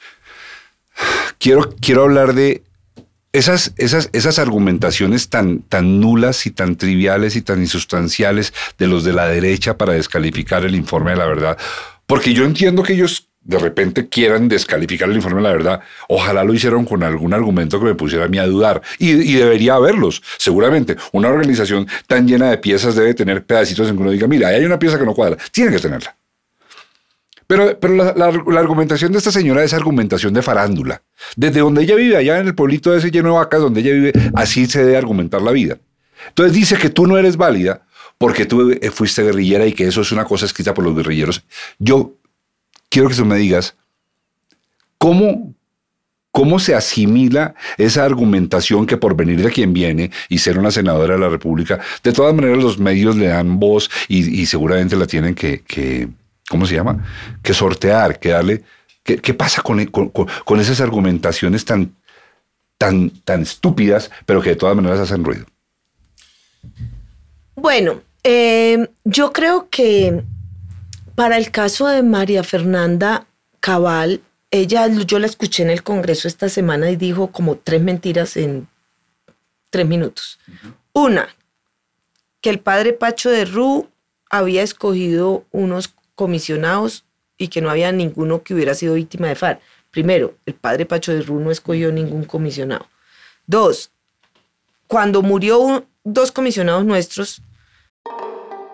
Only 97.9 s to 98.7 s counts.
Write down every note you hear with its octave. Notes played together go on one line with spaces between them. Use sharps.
A#3 A#4
G3 A3
G4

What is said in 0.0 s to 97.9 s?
Quiero, quiero hablar de esas, esas, esas argumentaciones tan, tan nulas y tan triviales y tan insustanciales de los de la derecha para descalificar el informe de la verdad. Porque yo entiendo que ellos de repente quieran descalificar el informe de la verdad, ojalá lo hicieron con algún argumento que me pusiera a mí a dudar. Y, debería haberlos, seguramente. Una organización tan llena de piezas debe tener pedacitos en que uno diga, mira, hay una pieza que no cuadra, tiene que tenerla. Pero, pero la, argumentación de esta señora es argumentación de farándula. Desde donde ella vive, allá en el pueblito de ese lleno de vacas, donde ella vive, así se debe argumentar la vida. Entonces dice que tú no eres válida porque tú fuiste guerrillera y que eso es una cosa escrita por los guerrilleros. Yo quiero que tú me digas, ¿cómo, ¿cómo se asimila esa argumentación que por venir de quien viene y ser una senadora de la República, de todas maneras los medios le dan voz y, seguramente la tienen que, ¿cómo se llama? Que sortear, que darle... ¿Qué, pasa con, con, esas argumentaciones tan, tan, tan estúpidas, pero que de todas maneras hacen ruido? Bueno, eh, yo creo que para el caso de María Fernanda Cabal, ella, yo la escuché en el Congreso esta semana y dijo como tres mentiras en tres minutos. Una, que el padre Pacho de Ru había escogido unos comisionados y que no había ninguno que hubiera sido víctima de FARC. Primero, el padre Pacho de Ru no escogió ningún comisionado. Dos, cuando murió dos comisionados nuestros,